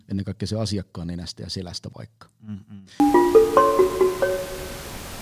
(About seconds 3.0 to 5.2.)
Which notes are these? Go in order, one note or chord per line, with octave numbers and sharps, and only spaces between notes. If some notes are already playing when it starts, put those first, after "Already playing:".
Already playing: D4
F4
A4
C#5 C6
F#4
F#4
C#5